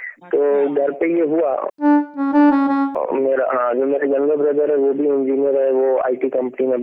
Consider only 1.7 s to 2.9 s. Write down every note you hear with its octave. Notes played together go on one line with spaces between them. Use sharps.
D4
C#4
D4
C#4
C#4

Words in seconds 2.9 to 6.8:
मेरा हाँ जो मेरे यंगर ब्रदर है वो भी इंजीनियर है वो आईटी कंपनी में